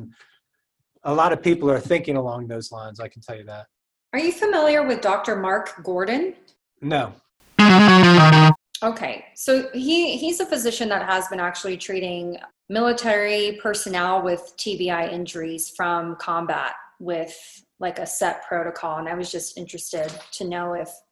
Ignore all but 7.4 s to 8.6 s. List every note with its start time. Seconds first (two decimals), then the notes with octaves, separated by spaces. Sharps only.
7.60 G#3
7.70 F#3
7.79 G#3
7.88 F#3
8.03 F3
8.17 D#3
8.32 D#3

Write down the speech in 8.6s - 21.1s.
Okay, so he he's a physician that has been actually treating military personnel with TBI injuries from combat with like a set protocol, and I was just interested to know if